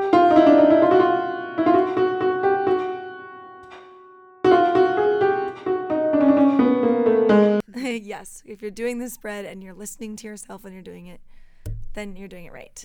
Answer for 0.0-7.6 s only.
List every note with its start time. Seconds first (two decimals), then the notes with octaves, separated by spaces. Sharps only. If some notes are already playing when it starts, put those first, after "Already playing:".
Already playing: G4
0.13 F4
0.30 D#4
0.36 E4
0.46 D4
0.58 D#4
0.70 E4
0.82 F4
0.91 F#4
1.00 F4
1.58 E4
1.66 F4
1.74 F#4
1.97 F#4
2.21 F#4
2.43 G4
2.67 F#4
4.44 F#4
4.51 F4
4.75 F#4
4.97 G#4
5.21 G4
5.66 F#4
5.90 D#4
6.13 D4
6.21 C#4
6.28 D4
6.37 C#4
6.59 B3
6.83 A#3
7.06 A3
7.29 G#3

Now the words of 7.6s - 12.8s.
yes. If you're doing this spread and you're listening to yourself when you're doing it, then you're doing it right.